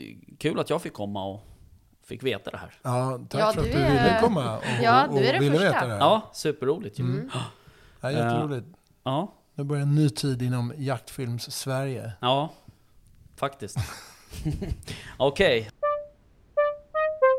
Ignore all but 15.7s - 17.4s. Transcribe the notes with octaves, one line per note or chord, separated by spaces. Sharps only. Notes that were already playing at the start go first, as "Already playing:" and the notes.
D5
D5
D#5
C5